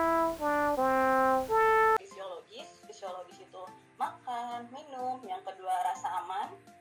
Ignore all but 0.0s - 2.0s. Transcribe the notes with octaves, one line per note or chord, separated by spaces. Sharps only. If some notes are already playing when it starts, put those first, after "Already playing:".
Already playing: E4
D4
C4
A4